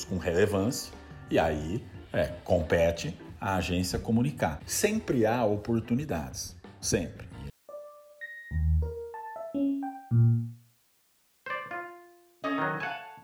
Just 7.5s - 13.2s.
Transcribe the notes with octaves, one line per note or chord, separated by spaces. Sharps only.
D5
A#6
D#2
A#4
A5
E5
C#4
G5
A#2
C5 D5
F4
C#4 A4 D#5
D#3 F#3
F5 F#5 G#5 A5